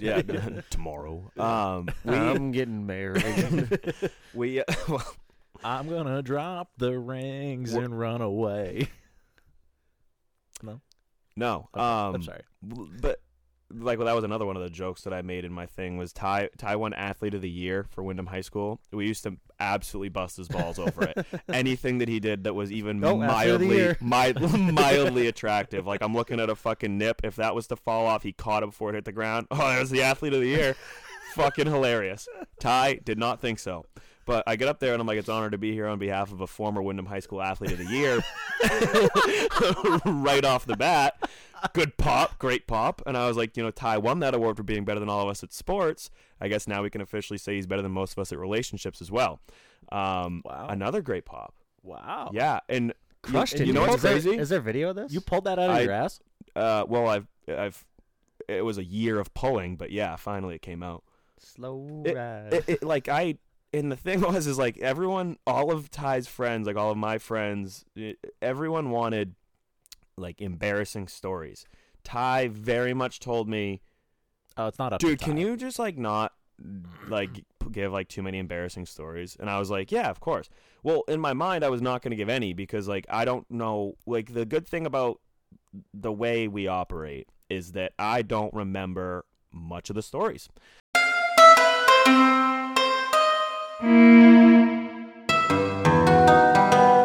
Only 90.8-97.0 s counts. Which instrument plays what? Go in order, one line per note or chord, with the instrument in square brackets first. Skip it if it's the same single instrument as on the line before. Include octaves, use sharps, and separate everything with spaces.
[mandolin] F5
E5
B4
C5
C4
C5
D#5
[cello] A#3 E4
[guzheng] E5
G2
E2
F#4
D#4
G3
B3